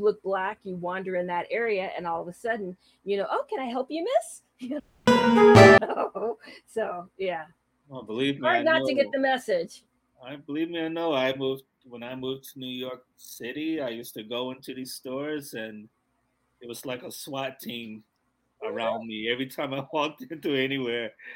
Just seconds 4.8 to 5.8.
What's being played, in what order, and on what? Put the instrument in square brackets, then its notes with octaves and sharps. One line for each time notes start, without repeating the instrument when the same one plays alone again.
[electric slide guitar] A#3 A#4 [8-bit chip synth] B4
[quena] G#4
[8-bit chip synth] A2 G4 E5 [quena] D5